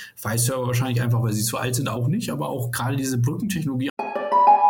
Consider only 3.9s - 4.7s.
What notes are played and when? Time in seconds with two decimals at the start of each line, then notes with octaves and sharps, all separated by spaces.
3.99 G#5
4.15 D5
4.32 B5
4.47 G#5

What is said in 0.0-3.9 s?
File-Server wahrscheinlich einfach, weil sie zu alt sind, auch nicht, aber auch gerade diese Brückentechnologie